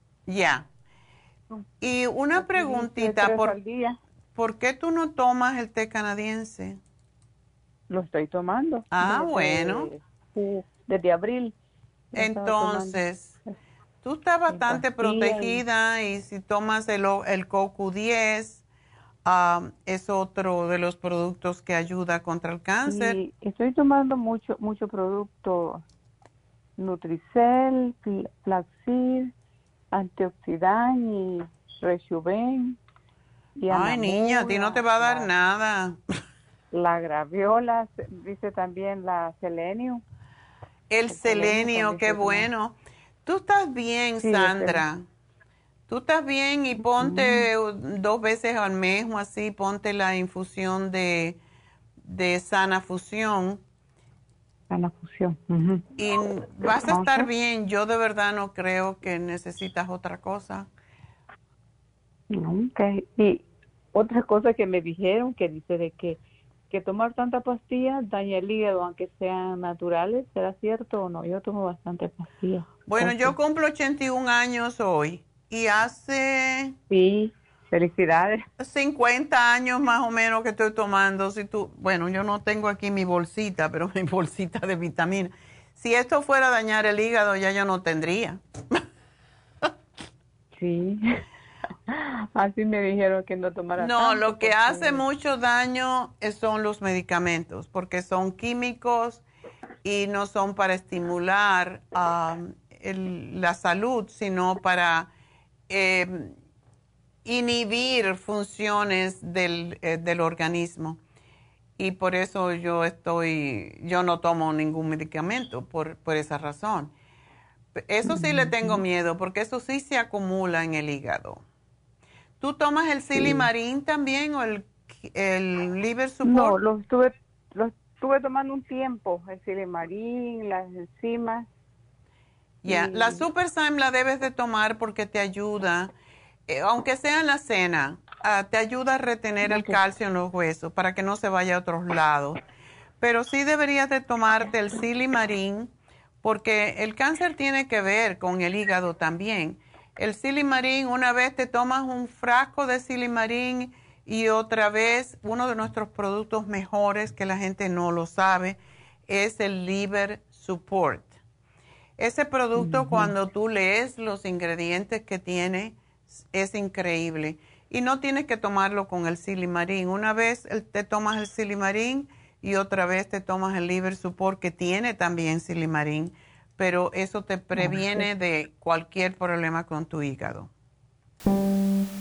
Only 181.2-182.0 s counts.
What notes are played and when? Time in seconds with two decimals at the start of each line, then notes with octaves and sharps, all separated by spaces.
181.26 G3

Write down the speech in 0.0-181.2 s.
Ya. Y una preguntita, por. ¿por qué tú no tomas el té canadiense? Lo estoy tomando. Ah, Desde- bueno. desde abril. Entonces, tú estás bastante protegida y si tomas el, el CoQ10, ah, es otro de los productos que ayuda contra el cáncer. Y estoy tomando mucho mucho producto Nutricel, Fl- Flaxseed, antioxidante y Rejuven. Y Ay, niña, a ti no te va a dar la- nada. La graviola, dice también la selenio. El selenio, qué bueno. Tú estás bien, Sí, Sandra. Tú estás bien y ponte uh, dos veces al mes o así, ponte la infusión de, de sana fusión Sana fusión. y vas a estar bien. Yo de verdad no creo que necesitas otra cosa. Ok. Y otra cosa que me dijeron que dice de que, que tomar tanta pastilla daña el hígado, aunque sean naturales. ¿Será cierto o no? Yo tomo bastante pastilla. Bueno, yo cumplo 81 años hoy y hace Sí, felicidades. 50 años más o menos que estoy tomando. Si tú, bueno, yo no tengo aquí mi bolsita, pero mi bolsita de vitamina. Si esto fuera a dañar el hígado, ya yo no tendría. Sí. Así me dijeron que no tomara No, tanto lo que porque- hace mucho daño son los medicamentos, porque son químicos y no son para estimular el- la salud, sino para eh, inhibir funciones del, eh, del organismo. Y por eso yo estoy, yo no tomo ningún medicamento, por, por esa razón. Eso sí le tengo miedo, porque eso sí se acumula en el hígado. ¿Tú tomas el silimarín también o el, el liver support? No, lo estuve, lo estuve tomando un tiempo, el silimarín, las enzimas. Ya, y- la Super Syme la debes de tomar porque te ayuda, eh, aunque sea en la cena, ah, te ayuda a retener el calcio en los huesos para que no se vaya a otros lados. Pero sí deberías de tomarte el silimarín porque el cáncer tiene que ver con el hígado también. El silimarín, una vez te tomas un frasco de silimarín y otra vez uno de nuestros productos mejores que la gente no lo sabe es el liver support. Ese producto cuando tú lees los ingredientes que tiene es increíble y no tienes que tomarlo con el silimarín. Una vez te tomas el silimarín y otra vez te tomas el liver support que tiene también silimarín, pero eso te previene de cualquier problema con tu hígado.